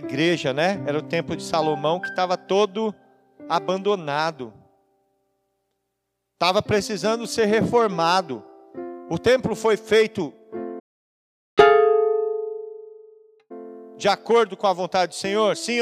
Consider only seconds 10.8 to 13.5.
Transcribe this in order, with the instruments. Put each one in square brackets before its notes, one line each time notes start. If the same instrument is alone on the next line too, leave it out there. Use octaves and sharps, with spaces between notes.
[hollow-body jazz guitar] G#4 A4 F5